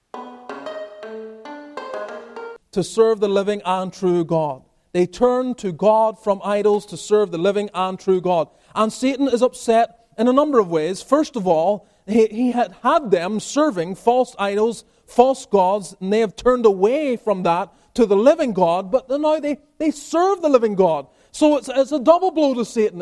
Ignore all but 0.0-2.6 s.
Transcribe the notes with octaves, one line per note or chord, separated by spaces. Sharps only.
B3
C#3
D#5
A3
D4
C5
G#3
A#3
A#4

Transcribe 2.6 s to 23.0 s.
to serve the living and true God. They turned to God from idols to serve the living and true God. And Satan is upset in a number of ways. First of all, he, he had had them serving false idols, false gods, and they have turned away from that to the living God, but now they, they serve the living God. So it's, it's a double blow to Satan.